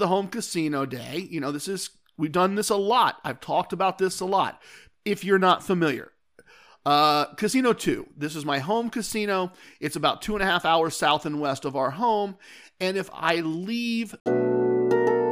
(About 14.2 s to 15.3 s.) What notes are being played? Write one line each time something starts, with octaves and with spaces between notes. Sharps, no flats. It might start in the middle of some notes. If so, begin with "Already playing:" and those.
B2 F#3 A3 D4 B4
A#4
A4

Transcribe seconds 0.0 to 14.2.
the home casino day. You know, this is we've done this a lot. I've talked about this a lot. If you're not familiar, uh, casino 2. This is my home casino. It's about two and a half hours south and west of our home. And if I leave